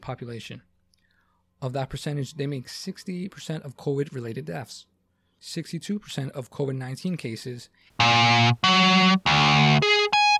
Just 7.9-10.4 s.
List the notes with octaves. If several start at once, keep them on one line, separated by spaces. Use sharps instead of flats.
A#2
F#3
D2
G#4
G#5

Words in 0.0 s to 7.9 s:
population. Of that percentage, they make 68% of COVID related deaths, 62% of COVID 19 cases,